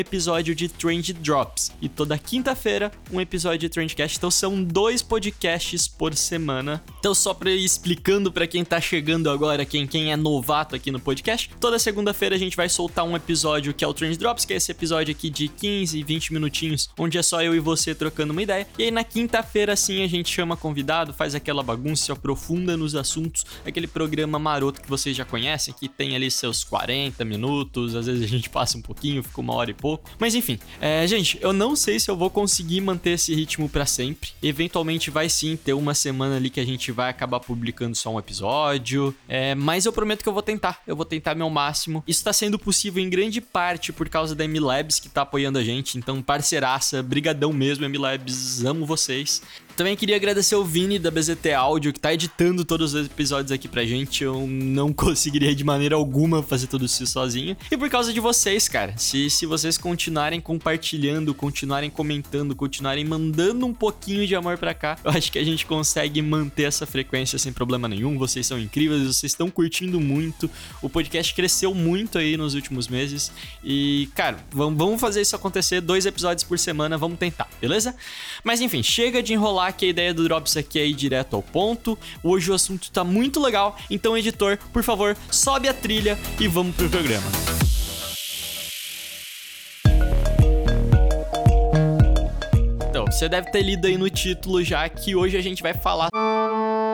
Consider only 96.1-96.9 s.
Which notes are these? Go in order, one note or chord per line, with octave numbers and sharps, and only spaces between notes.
A3 D6
A3